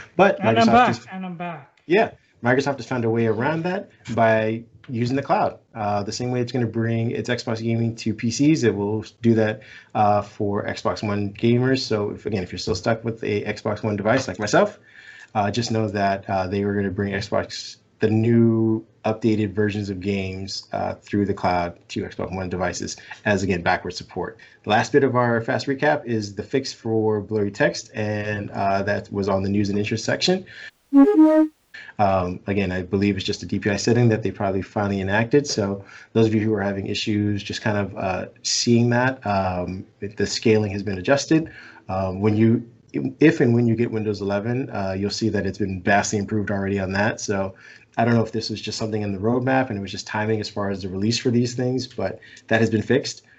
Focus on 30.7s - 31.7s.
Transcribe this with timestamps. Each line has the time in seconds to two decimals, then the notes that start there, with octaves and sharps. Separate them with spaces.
30.94 C#4
31.05 G#4
31.16 D#4